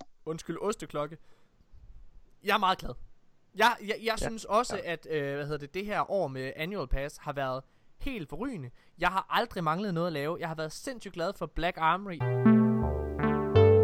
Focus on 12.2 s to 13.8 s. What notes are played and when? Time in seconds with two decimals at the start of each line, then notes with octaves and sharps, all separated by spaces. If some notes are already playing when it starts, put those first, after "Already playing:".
Already playing: B2 G4
12.45 A3
12.82 D2
13.19 D3 A3
13.55 G2 A4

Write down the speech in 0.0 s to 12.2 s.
undskyld, osteklokke. Jeg er meget glad. Jeg, jeg, jeg ja. synes også, ja. at øh, hvad hedder det, det her år med Annual Pass har været helt forrygende. Jeg har aldrig manglet noget at lave. Jeg har været sindssygt glad for Black Armory.